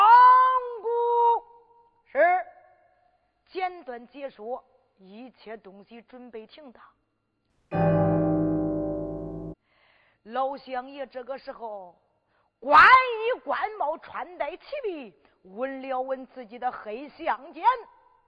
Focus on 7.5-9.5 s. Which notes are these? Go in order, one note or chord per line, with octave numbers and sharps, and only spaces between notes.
G#1 G#2 E3 G4 D5 D#7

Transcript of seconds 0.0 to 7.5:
姑。是，简短解说，一切东西准备停当。